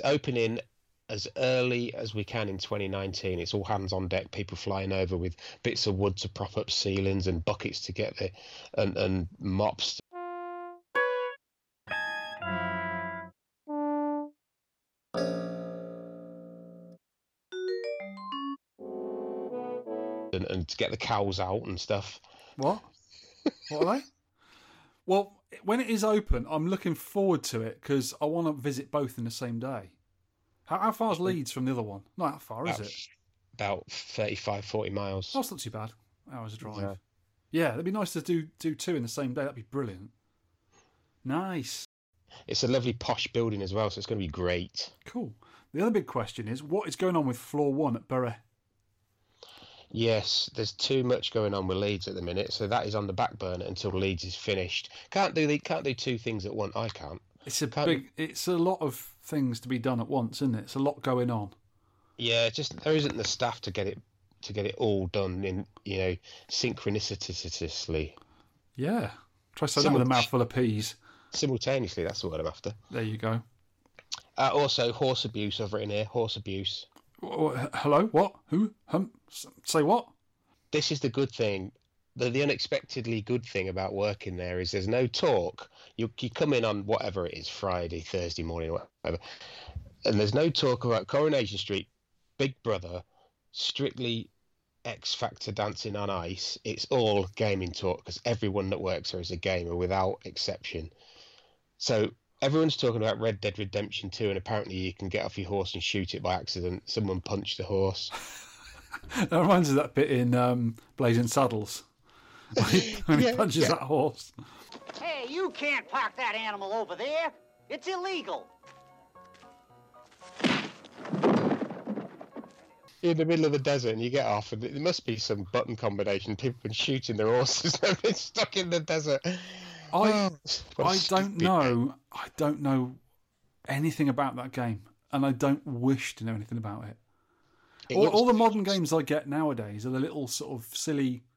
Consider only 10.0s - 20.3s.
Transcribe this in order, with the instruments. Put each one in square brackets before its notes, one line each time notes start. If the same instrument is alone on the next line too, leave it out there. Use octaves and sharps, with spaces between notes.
[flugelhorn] F4
[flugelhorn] B4 [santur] C#5
[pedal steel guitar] D#5 G#5 A5 [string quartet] G#6
[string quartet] F#2 F3 [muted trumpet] E4 [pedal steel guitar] F5
[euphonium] D4
[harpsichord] A#1 C#4
[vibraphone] F#4
A#4
D5
G3
C6
C#4
[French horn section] F#2 G#3 A3 C4 F#4
B2 D#3 A3 B3
B2 A3 B3 E4 A4 C#5